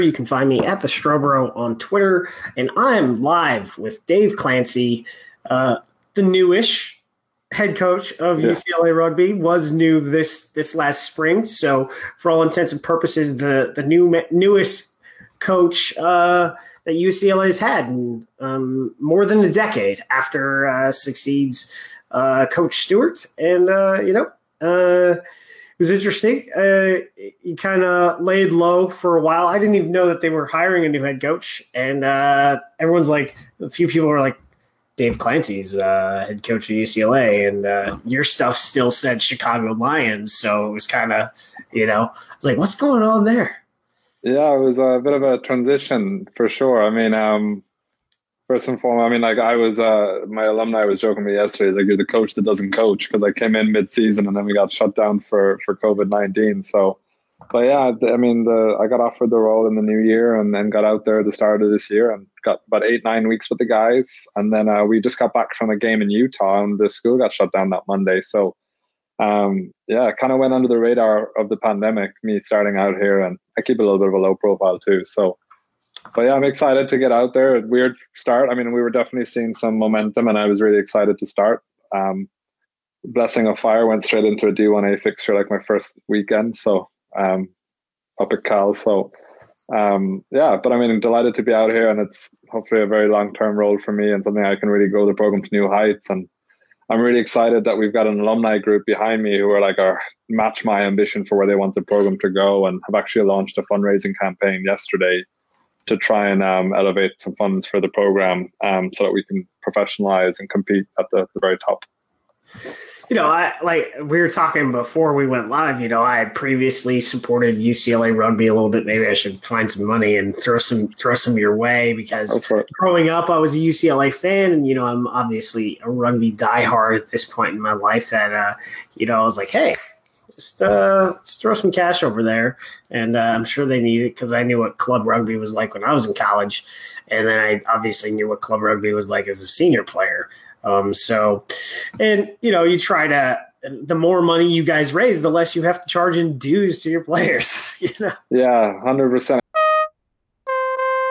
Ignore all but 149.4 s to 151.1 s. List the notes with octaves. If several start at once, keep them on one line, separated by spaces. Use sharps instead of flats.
D#5
C5
C5